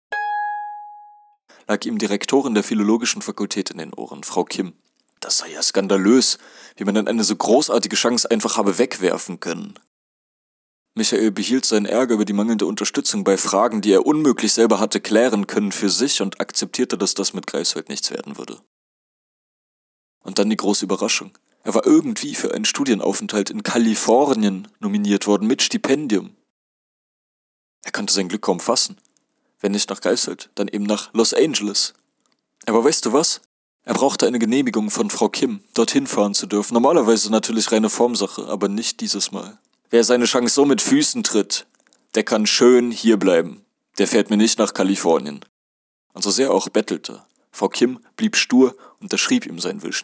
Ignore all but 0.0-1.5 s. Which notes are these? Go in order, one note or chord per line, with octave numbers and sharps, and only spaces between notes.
G#5